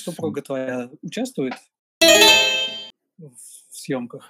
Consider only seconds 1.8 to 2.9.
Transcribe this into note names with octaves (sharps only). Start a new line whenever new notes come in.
E4
D#5
G#4
A4
C5